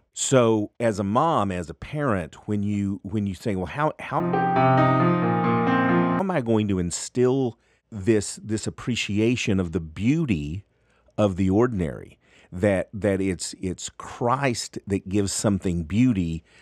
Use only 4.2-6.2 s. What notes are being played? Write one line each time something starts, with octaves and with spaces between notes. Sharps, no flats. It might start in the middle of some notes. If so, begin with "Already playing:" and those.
Already playing: C3 F3 D#4
G4
C3
D#4
F3
A#2
A#2
C4
F3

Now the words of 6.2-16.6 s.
am I going to instill this this appreciation of the beauty of the ordinary that that it's it's Christ that gives something beauty